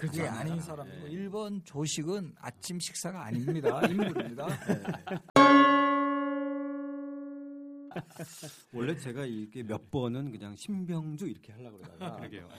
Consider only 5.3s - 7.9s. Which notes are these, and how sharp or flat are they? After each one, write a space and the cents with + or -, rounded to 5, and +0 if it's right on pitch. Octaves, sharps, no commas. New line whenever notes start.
C#4 +40 C#5 -25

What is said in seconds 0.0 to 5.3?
그게 아닌 사람이고 1번 조식은 아침 식사가 아닙니다. 인물입니다.